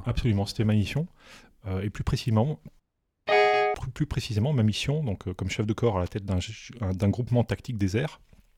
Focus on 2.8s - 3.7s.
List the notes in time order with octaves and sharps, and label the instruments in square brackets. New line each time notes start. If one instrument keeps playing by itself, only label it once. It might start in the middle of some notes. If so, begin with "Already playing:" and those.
[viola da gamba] G#4 [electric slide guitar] D#5 F#5